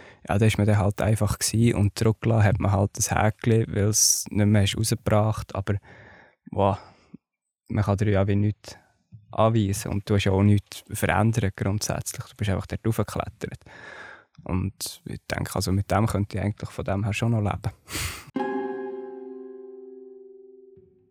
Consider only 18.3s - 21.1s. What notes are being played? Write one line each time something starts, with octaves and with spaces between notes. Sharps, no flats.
C4 F#4 G4 G#5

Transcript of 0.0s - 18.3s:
ja, da ist man dann halt einfach gewesen und zurückgelassen hat man halt das Häkchen, weil es nicht mehr ist rausgebracht, aber wow, man kann dir ja wie nichts anweisen und du hast auch nichts verändert grundsätzlich, du bist einfach dort hochgeklettert. Und ich denke, also mit dem könnte ich eigentlich von dem her schon noch leben.